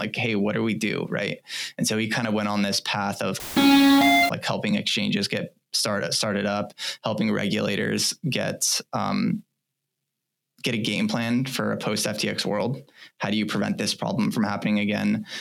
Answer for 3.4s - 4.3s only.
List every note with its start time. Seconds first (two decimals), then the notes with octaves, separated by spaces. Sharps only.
3.57 C#4
4.02 F5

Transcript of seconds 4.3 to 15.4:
like helping exchanges get started started up helping regulators get um, get a game plan for a post FTX world. How do you prevent this problem from happening again?